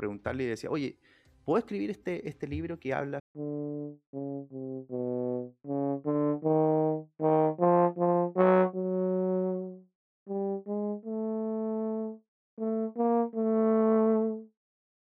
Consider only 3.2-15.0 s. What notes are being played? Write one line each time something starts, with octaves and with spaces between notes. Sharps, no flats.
D3
C#3
C3
B2
C#3
D3
D#3
D#3
F3
F3
F#3
F#3
G3
G#3
A3
A3
A#3
A3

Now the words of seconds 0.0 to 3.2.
preguntarle y decía, oye, ¿puedo escribir este, este libro que habla